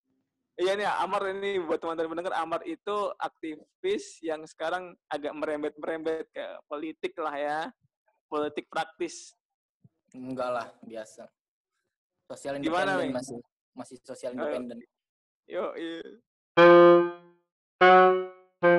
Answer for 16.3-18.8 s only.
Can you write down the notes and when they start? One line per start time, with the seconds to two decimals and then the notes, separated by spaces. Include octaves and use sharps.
16.57 F3
17.81 F#3
18.63 F3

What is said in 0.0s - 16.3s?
Iya nih, Amar ini buat teman-teman pendengar, Amar itu aktivis yang sekarang agak merembet-merembet ke politik lah ya. Politik praktis. Enggak lah, biasa. Sosial independen masih masih sosial independen. Yo, iya.